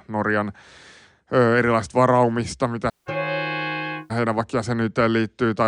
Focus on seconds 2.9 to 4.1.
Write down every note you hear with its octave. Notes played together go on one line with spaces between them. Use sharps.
D#3 F4 F#4 C5 C#5 G#5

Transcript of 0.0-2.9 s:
Norjan ö, erilaisista varaumista, mitä